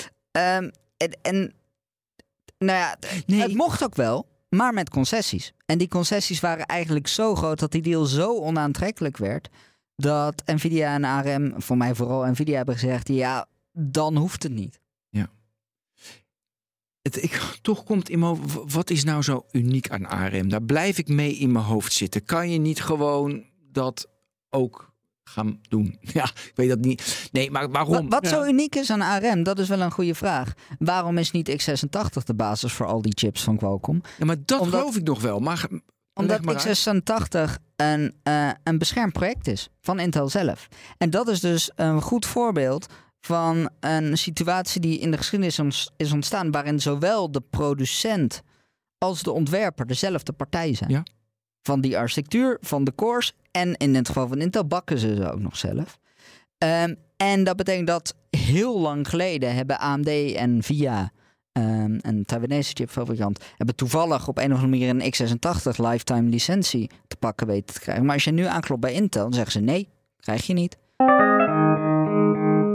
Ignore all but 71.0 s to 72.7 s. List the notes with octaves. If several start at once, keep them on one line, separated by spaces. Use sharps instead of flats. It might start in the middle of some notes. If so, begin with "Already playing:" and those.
Already playing: C4
D5
G#3 D#5
E5
D#3 D#5
D#3
G#3
D#3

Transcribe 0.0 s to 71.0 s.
Ehm, en, en nou ja, Nee. het mocht ook wel, maar met concessies. En die concessies waren eigenlijk zo groot dat die deal zo onaantrekkelijk werd. Dat Nvidia en ARM, voor mij vooral Nvidia, hebben gezegd: ja, dan hoeft het niet. het, ik, toch komt in mijn hoofd, wat is nou zo uniek aan ARM? Daar blijf ik mee in mijn hoofd zitten. Kan je niet gewoon dat ook gaan doen? Ja, ik weet dat niet. Nee, maar waarom? Wat, wat Ja. zo uniek is aan ARM, dat is wel een goede vraag. Waarom is niet x86 de basis voor al die chips van Qualcomm? Ja, maar dat Omdat- geloof ik nog wel. Maar Omdat maar uit. x86 een, eh, een beschermd project is van Intel zelf. En dat is dus een goed voorbeeld van een situatie die in de geschiedenis is ontstaan... waarin zowel de producent als de ontwerper dezelfde partij zijn. Ja. Van die architectuur, van de cores en in het geval van Intel bakken ze ze ook nog zelf. Ehm, en dat betekent dat heel lang geleden hebben AMD en VIA, ehm, een Taiwanese chipfabrikant, hebben toevallig op een of andere manier een x86 lifetime licentie te pakken weten te krijgen. Maar als je nu aanklopt bij Intel, dan zeggen ze nee, krijg je niet.